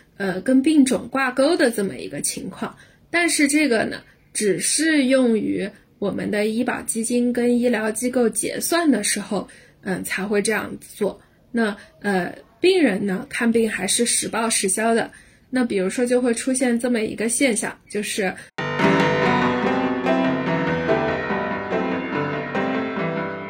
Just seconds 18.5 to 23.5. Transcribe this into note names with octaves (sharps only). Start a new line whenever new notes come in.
G1
F#2 E3 G3
G1
G2 F#3 B3
B2
G3 C4
B2
F#3 C4 E4
G1
F#2 E3
E2
D3 A3 E4 G4
B1
B2 G3 B3
G2
F#3 A3 C4 E4
A1
G2 D3
B1
A2 G3 C4
A2
E3 G3
G2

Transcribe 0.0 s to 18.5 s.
呃，跟病种挂钩的这么一个情况，但是这个呢，只适用于我们的医保基金跟医疗机构结算的时候，嗯，才会这样做。那呃，病人呢看病还是实报实销的。那比如说就会出现这么一个现象，就是